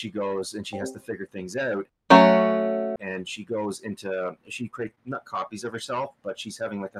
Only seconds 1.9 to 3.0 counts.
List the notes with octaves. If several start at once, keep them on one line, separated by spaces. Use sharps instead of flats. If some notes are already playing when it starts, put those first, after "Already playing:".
F#3 A3 C#4 F#4